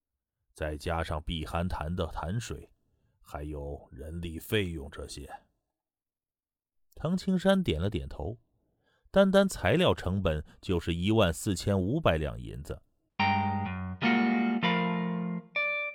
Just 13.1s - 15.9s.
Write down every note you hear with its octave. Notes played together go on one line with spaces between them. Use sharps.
G2 G#3 G5 A#5
F#2
G3 G#3 A#3 F4 F#4
F3 A3 A#4 F5 B5
D5